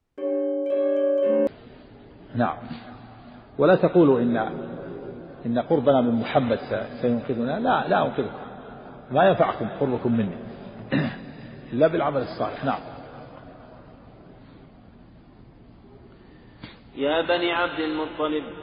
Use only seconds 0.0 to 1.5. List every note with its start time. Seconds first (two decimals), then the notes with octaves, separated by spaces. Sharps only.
0.18 D4 G4 C#5
0.66 C#5
0.70 D4 G4 D5
0.97 C#5
1.18 C#5
1.23 A3 D4 G4 C5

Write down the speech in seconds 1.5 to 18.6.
نعم. ولا تقولوا إن إن قربنا من محمد سينقذنا. لا لا أنقذكم. ما ينفعكم قربكم مني. إلا بالعمل الصالح. نعم. يا بني عبد المطلب